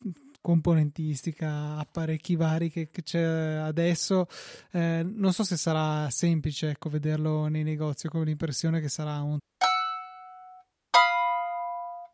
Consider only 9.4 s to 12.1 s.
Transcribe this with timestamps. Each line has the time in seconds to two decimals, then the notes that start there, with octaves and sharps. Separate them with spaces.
9.61 F#5 E6
10.94 F5 B5 D#6